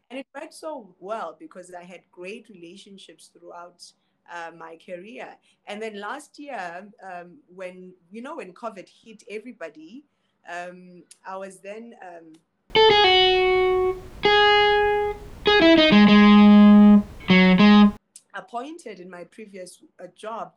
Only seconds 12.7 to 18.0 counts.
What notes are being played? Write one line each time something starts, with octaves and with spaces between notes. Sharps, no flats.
A4
G#4
F#4
G#4
G#4
E4
D#4
G#3
G#3
F#3
G#3